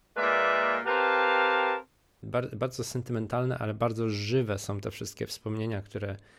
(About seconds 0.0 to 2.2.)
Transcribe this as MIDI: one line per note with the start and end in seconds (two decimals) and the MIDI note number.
0.17 0.78 46
0.17 0.78 56
0.17 0.78 58
0.17 0.78 71
0.17 0.78 74
0.17 0.78 76
0.86 1.75 60
0.86 1.75 67
0.86 1.75 70
0.86 1.75 71
0.86 1.75 77
0.86 1.75 81